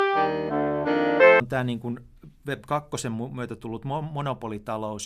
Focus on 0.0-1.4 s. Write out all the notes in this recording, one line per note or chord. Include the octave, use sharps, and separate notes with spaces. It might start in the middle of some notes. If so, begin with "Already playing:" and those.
Already playing: G4
D#2 D#3 G3 D4
D2 D3 A3
F2 D#3 A#3 D4
F3 A3 C4 A4 C5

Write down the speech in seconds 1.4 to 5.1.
on tämä niin kuin Web 2 myötä tullut monopolitalous,